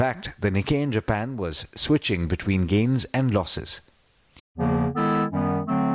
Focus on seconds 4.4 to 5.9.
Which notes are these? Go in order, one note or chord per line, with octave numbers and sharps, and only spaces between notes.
E2 C#3 F3 A#3
D#3 G#3 B3 E4 A4
F#2 D#3 G3 B3
D3 F#3 A3 C4